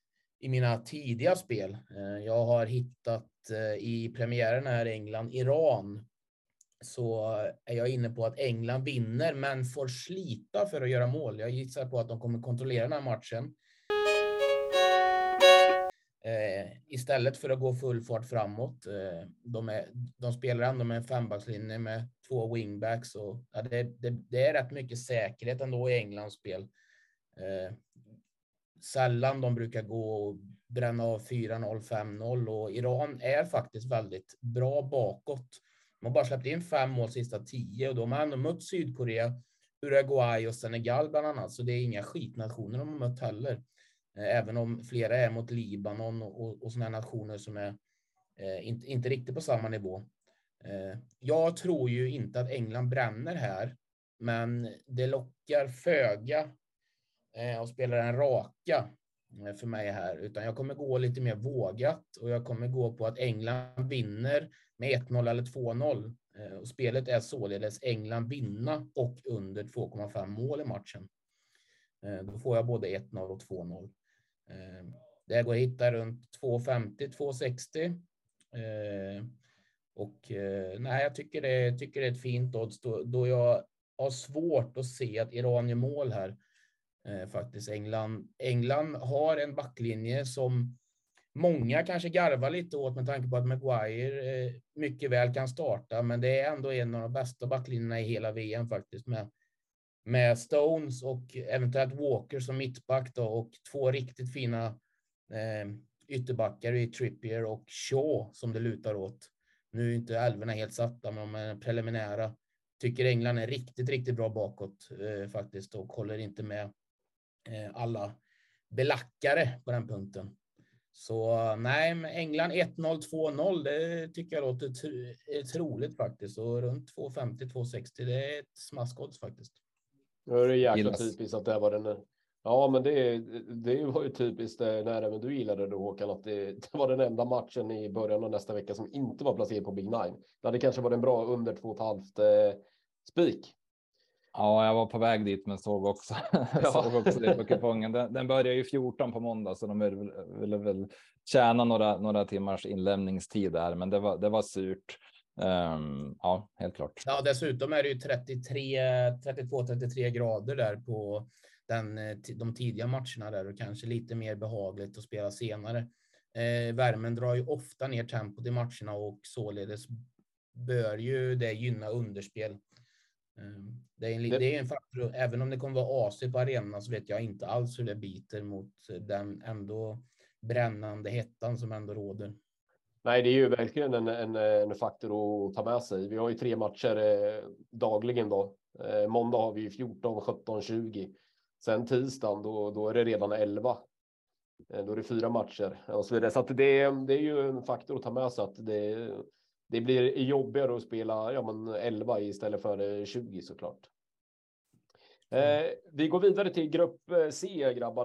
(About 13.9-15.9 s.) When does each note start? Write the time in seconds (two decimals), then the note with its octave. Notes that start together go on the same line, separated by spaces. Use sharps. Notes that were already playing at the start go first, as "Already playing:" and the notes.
Already playing: G#4
14.06 D#5
14.40 C#5
14.72 F#4 C#5
15.40 F#4 C#5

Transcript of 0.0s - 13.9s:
i mina tidiga spel. Eh, jag har hittat eh, i premiären här England-Iran så är jag inne på att England vinner, men får slita för att göra mål. Jag gissar på att de kommer kontrollera den här matchen